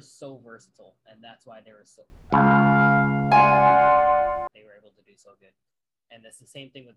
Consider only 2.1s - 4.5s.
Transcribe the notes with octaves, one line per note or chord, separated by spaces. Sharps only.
C#2 F5
F4 D5 F#5 G#5 C6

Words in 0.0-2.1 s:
so versatile, and that's why they were so